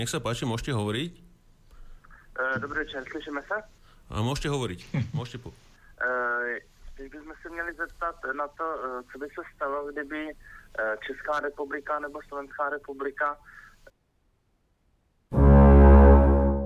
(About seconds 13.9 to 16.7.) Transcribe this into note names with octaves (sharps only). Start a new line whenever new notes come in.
C#2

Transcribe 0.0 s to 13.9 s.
nech sa páči, môžete hovoriť. E, dobrý večer, slyšíme se? A môžete hovoriť. Môžete po... E, Teď bychom se měli zeptat na to, e, co by se stalo, kdyby Česká republika nebo Slovenská republika,